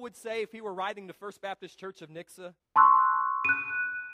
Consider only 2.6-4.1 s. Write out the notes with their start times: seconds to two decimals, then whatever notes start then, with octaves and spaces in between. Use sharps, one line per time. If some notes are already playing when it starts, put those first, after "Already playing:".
2.76 A5 C6 C#6 E6 F#6
3.45 F#6 D#7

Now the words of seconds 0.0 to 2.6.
would say if he were writing the First Baptist Church of Nixa